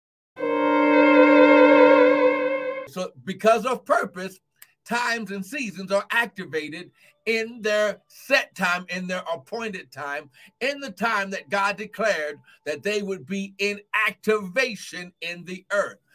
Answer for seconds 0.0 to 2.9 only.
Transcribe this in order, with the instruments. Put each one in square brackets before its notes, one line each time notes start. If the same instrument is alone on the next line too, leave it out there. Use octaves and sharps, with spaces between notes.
[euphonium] D4 [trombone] A#4 [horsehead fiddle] C5 C#5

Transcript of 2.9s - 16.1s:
So, because of purpose, times and seasons are activated in their set time, in their appointed time, in the time that God declared that they would be in activation in the earth.